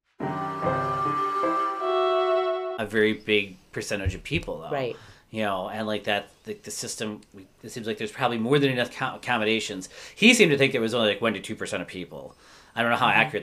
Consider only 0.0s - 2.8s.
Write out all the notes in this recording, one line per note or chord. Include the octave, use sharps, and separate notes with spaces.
F#2 D3 D#3 G4
G#1 C#2 C5
D3
E4 C5
F#4 E5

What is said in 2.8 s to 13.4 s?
a very big percentage of people, though. Right. You know, and like that, the, the system. It seems like there's probably more than enough accommodations. He seemed to think there was only like one to two percent of people. I don't know Mm-hmm. how accurate